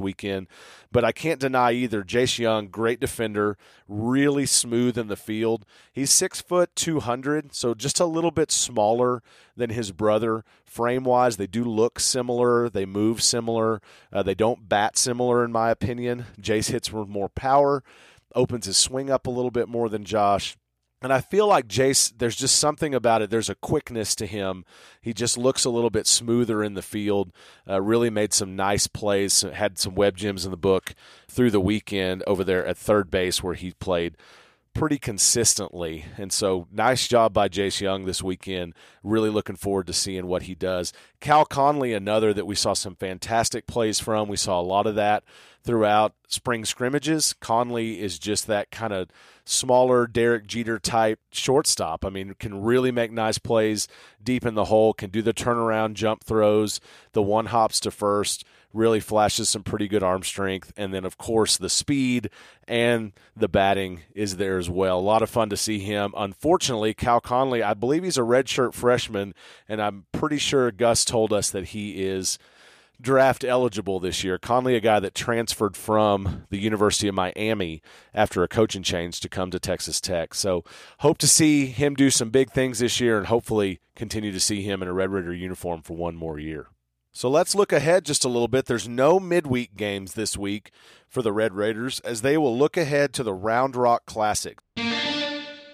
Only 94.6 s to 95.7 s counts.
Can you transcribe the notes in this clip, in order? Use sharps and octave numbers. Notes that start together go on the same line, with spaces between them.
A#3
D4
D4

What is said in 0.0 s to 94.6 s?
weekend. But I can't deny either. Jace Jung, great defender, really smooth in the field. He's six foot two hundred, so just a little bit smaller than his brother. Frame wise, they do look similar. They move similar. Uh, they don't bat similar, in my opinion. Jace hits with more power, opens his swing up a little bit more than Josh. And I feel like Jace, there's just something about it. There's a quickness to him. He just looks a little bit smoother in the field. Uh, really made some nice plays. Had some web gems in the book through the weekend over there at third base where he played pretty consistently. And so, nice job by Jace Jung this weekend. Really looking forward to seeing what he does. Cal Conley, another that we saw some fantastic plays from. We saw a lot of that throughout spring scrimmages. Conley is just that kind of smaller Derek Jeter type shortstop. I mean, can really make nice plays deep in the hole, can do the turnaround jump throws, the one hops to first really flashes some pretty good arm strength. And then, of course, the speed and the batting is there as well. A lot of fun to see him. Unfortunately, Cal Conley, I believe he's a redshirt freshman, and I'm pretty sure Gus told us that he is draft eligible this year. Conley, a guy that transferred from the University of Miami after a coaching change to come to Texas Tech. So, hope to see him do some big things this year and hopefully continue to see him in a Red Raider uniform for one more year. So let's look ahead just a little bit. There's no midweek games this week for the Red Raiders as they will look ahead to the Round Rock Classic.